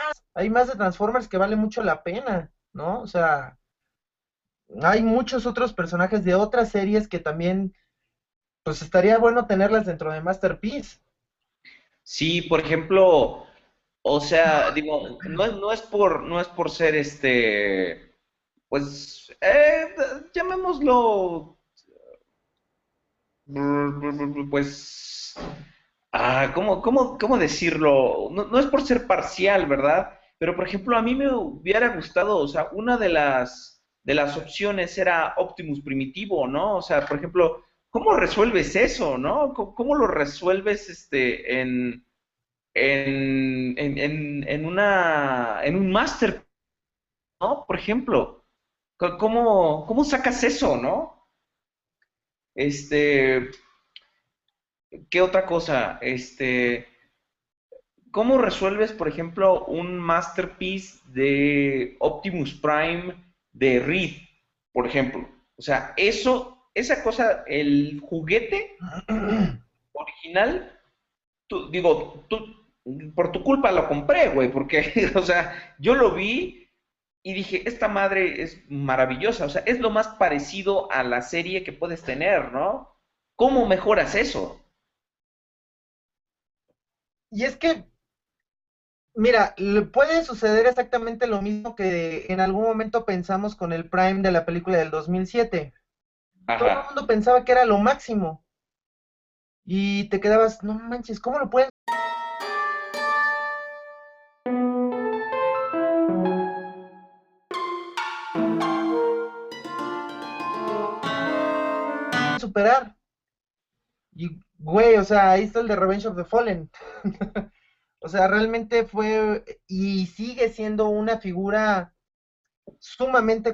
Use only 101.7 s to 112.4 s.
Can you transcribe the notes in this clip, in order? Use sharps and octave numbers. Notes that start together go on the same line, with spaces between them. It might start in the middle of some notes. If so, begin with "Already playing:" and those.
E5 A#5
G4 G#4 D5 D6
D5 A5
B3
A4
A5
C5
E6
E4
F#3
G#5
F4 C6
A5 C#6 F6
E3 A3 E4
F5 G5 C6
A#4
B5
F4
D4
G5
G#5
F4
A3
G#3
A3 C#4
D#4 C5
D4
D3 B3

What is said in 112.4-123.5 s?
superar? Y, güey, o sea, ahí está el de Revenge of the Fallen. o sea, realmente fue y sigue siendo una figura sumamente